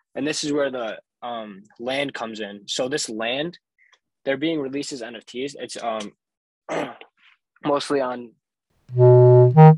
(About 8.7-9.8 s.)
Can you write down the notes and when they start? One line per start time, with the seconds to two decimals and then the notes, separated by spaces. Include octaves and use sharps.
8.91 B2
9.55 D#3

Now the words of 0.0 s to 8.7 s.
And this is where the um, land comes in. So this land, they're being released as NFTs. It's um mostly on